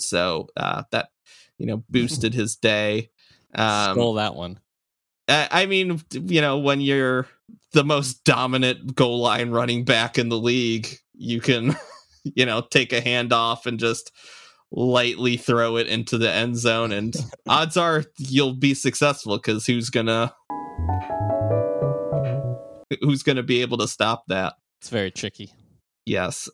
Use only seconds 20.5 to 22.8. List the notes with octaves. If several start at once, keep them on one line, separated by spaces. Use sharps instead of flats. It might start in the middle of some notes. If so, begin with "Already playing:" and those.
Already playing: G#5 B5
E2
F#2 F#5 A5
E5 G#5
G#2
C#5 E5
G#2
A2 B4 D5
C#3 B4 D5
D3 C#5 E5
C#3
B2
C#3
B2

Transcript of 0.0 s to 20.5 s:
So uh, that you know boosted his day. Um, Stole that one. I mean, you know, when you're the most dominant goal line running back in the league, you can you know, take a handoff and just lightly throw it into the end zone and odds are you'll be successful cuz who's to